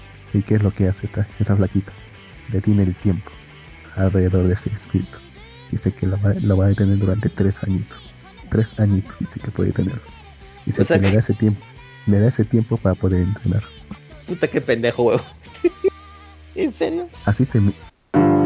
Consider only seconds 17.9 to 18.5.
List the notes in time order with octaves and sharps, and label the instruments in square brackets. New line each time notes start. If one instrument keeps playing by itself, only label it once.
[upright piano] G2 D3 F3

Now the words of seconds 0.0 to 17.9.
¿Y qué es lo que hace esta, esa flaquita? Detiene el tiempo alrededor de ese espíritu. Dice que lo va, lo va a detener durante tres añitos. Tres añitos dice que puede tener. Dice O sea que le que- da ese tiempo. Le da ese tiempo para poder entrenar. Puta, qué pendejo, huevo. ¿En serio? Así termi-